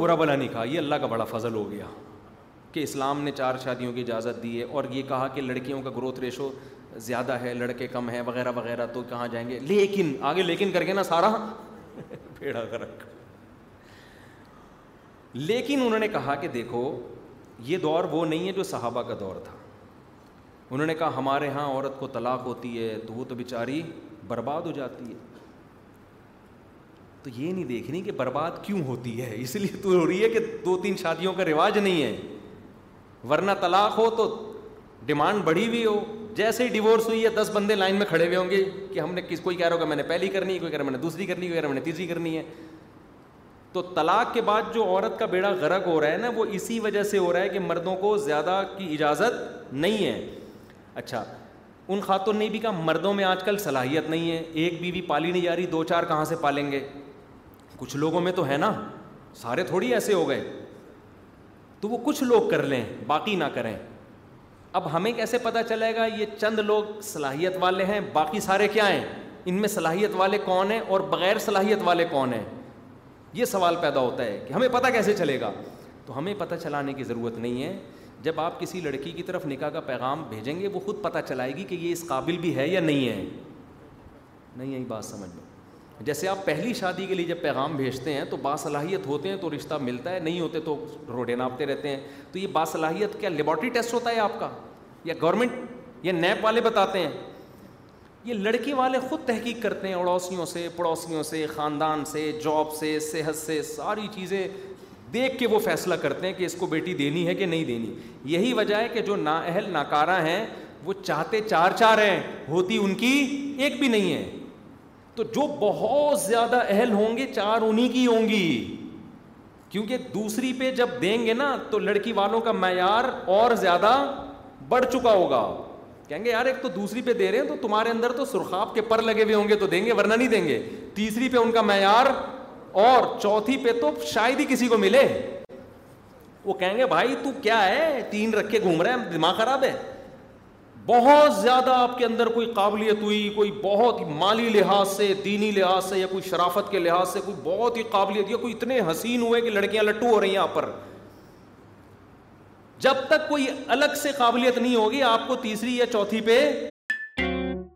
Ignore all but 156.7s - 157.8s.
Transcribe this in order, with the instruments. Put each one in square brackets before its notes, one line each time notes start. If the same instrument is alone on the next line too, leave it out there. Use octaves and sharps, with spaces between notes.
[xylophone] A6
[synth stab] D2 F4 F#4 [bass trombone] F#3 [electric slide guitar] C4 [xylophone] B6 C7 F7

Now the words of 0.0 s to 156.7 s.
برا بلا نہیں کہا یہ اللہ کا بڑا فضل ہو گیا کہ اسلام نے چار شادیوں کی اجازت دی ہے اور یہ کہا کہ لڑکیوں کا گروتھ ریشو زیادہ ہے لڑکے کم ہیں وغیرہ وغیرہ تو کہاں جائیں گے لیکن آگے لیکن کر کے نا سارا پھیڑا کر رکھا لیکن انہوں نے کہا کہ دیکھو یہ دور وہ نہیں ہے جو صحابہ کا دور تھا انہوں نے کہا ہمارے ہاں عورت کو طلاق ہوتی ہے تو وہ تو بیچاری برباد ہو جاتی ہے تو یہ نہیں دیکھ رہی کہ برباد کیوں ہوتی ہے اس لیے تو ہو رہی ہے کہ دو تین شادیوں کا رواج نہیں ہے ورنہ طلاق ہو تو ڈیمانڈ بڑھی ہوئی ہو جیسے ہی ڈیورس ہوئی ہے دس بندے لائن میں کھڑے ہوئے ہوں گے کہ ہم نے کس کوئی کہہ رہا ہوگا میں نے پہلی کرنی ہے کوئی کہہ رہا میں نے دوسری کرنی ہے کوئی رہا میں نے تیسری کرنی ہے تو طلاق کے بعد جو عورت کا بیڑا غرق ہو رہا ہے نا وہ اسی وجہ سے ہو رہا ہے کہ مردوں کو زیادہ کی اجازت نہیں ہے اچھا ان خاتون نے بھی کہا مردوں میں آج کل صلاحیت نہیں ہے ایک بیوی پالی نہیں جا رہی دو چار کہاں سے پالیں گے کچھ لوگوں میں تو ہے نا سارے تھوڑی ایسے ہو گئے تو وہ کچھ لوگ کر لیں باقی نہ کریں اب ہمیں کیسے پتہ چلے گا یہ چند لوگ صلاحیت والے ہیں باقی سارے کیا ہیں ان میں صلاحیت والے کون ہیں اور بغیر صلاحیت والے کون ہیں یہ سوال پیدا ہوتا ہے کہ ہمیں پتہ کیسے چلے گا تو ہمیں پتہ چلانے کی ضرورت نہیں ہے جب آپ کسی لڑکی کی طرف نکاح کا پیغام بھیجیں گے وہ خود پتہ چلائے گی کہ یہ اس قابل بھی ہے یا نہیں ہے نہیں یہی بات سمجھ لو جیسے آپ پہلی شادی کے لیے جب پیغام بھیجتے ہیں تو باصلاحیت ہوتے ہیں تو رشتہ ملتا ہے نہیں ہوتے تو روڈے ناپتے رہتے ہیں تو یہ باصلاحیت کیا لیبارٹری ٹیسٹ ہوتا ہے آپ کا یا گورنمنٹ یا نیپ والے بتاتے ہیں یہ لڑکی والے خود تحقیق کرتے ہیں اڑوسیوں سے پڑوسیوں سے خاندان سے جاب سے صحت سے ساری چیزیں دیکھ کے وہ فیصلہ کرتے ہیں کہ اس کو بیٹی دینی ہے کہ نہیں دینی یہی وجہ ہے کہ جو نااہل ناکارہ ہیں وہ چاہتے چار چار ہیں ہوتی ان کی ایک بھی نہیں ہے تو جو بہت زیادہ اہل ہوں گے چار انہیں کی ہوں گی کیونکہ دوسری پہ جب دیں گے نا تو لڑکی والوں کا معیار اور زیادہ بڑھ چکا ہوگا کہیں گے یار ایک تو دوسری پہ دے رہے ہیں تو تمہارے اندر تو سرخاب کے پر لگے ہوئے ہوں گے تو دیں گے ورنہ نہیں دیں گے تیسری پہ ان کا معیار اور چوتھی پہ تو شاید ہی کسی کو ملے وہ کہیں گے بھائی تو کیا ہے تین رکھ کے گھوم رہے ہیں دماغ خراب ہے بہت زیادہ آپ کے اندر کوئی قابلیت ہوئی کوئی بہت مالی لحاظ سے دینی لحاظ سے یا کوئی شرافت کے لحاظ سے کوئی بہت ہی قابلیت یا کوئی اتنے حسین ہوئے کہ لڑکیاں لٹو ہو رہی ہیں آپ پر جب تک کوئی الگ سے قابلیت نہیں ہوگی آپ کو تیسری یا چوتھی پہ